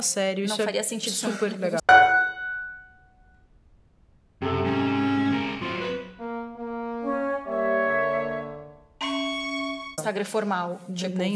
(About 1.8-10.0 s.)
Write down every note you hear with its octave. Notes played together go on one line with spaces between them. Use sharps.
F#5 F#6
F#2 C3 A4
G#2 C#4
G#3 A#4
F#3 C4 F4
B4
A#3
A#3
C#4
G3 A#3 C#5 E5
D3
C#4 E5 C#6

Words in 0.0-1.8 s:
sério. Isso não faria é sentido super um legal.